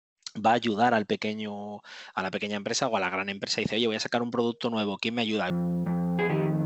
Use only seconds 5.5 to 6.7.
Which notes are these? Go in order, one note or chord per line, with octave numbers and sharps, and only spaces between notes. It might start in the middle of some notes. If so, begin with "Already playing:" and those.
Already playing: F2
F2
G#4
D#3 G4